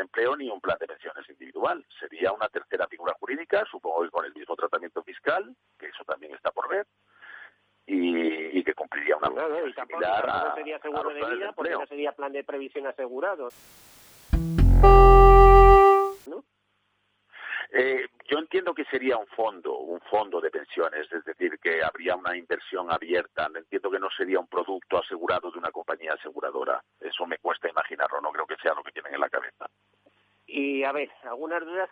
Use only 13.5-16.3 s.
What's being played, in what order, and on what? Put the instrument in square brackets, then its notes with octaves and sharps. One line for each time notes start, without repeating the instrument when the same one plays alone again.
[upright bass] E3
F1
[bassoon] G4